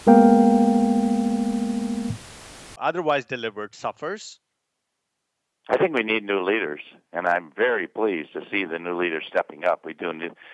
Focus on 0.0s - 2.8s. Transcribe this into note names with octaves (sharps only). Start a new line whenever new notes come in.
G#3 A#3 B3 A#4 F5 G5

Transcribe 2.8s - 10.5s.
otherwise delivered suffers? I think we need new leaders, and I'm very pleased to see the new leaders stepping up. We do new,